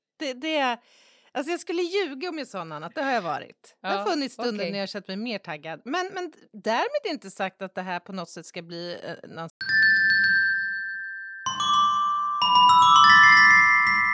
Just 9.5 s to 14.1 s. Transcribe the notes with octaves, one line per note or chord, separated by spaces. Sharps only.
G6
A6
G6
A6
G6
G6
C6
D6
C6
B5
B5
E6
D6
C6
A6
B6
C7
A6
B6
C7
B6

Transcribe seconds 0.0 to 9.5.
Det, det, alltså jag skulle ljuga om jag sa något annat, det har jag varit. det har funnits stunder okej. när jag känt mig mer taggad. Men, men därmed inte sagt att det här på något sätt ska bli eh, någon